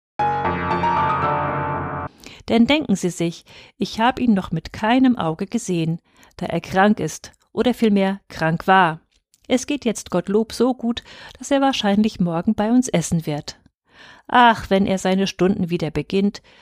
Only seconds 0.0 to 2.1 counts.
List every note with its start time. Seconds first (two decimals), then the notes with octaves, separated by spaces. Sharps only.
0.19 F#1 G#5
0.45 F2
0.70 F2 A5
0.83 A#5
0.97 F#1 D6
1.09 D#6
1.22 D3 E6
1.48 F#1
1.74 F2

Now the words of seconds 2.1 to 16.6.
Denn denken Sie sich, ich habe ihn noch mit keinem Auge gesehen, da er krank ist, oder vielmehr krank war. Es geht jetzt Gottlob so gut, dass er wahrscheinlich morgen bei uns essen wird. Ach, wenn er seine Stunden wieder beginnt,